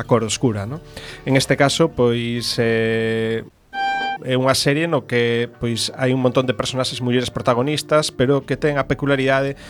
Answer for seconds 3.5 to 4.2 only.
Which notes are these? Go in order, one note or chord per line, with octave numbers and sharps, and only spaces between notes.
G5